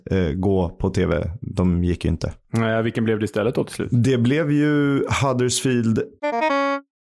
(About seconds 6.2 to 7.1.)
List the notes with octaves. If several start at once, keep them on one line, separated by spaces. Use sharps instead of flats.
D4
A#3
D#4
C#4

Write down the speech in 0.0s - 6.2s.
eh, gå på tv. De gick ju inte. Nej, vilken blev det istället då till slut? Det blev ju Huddersfield,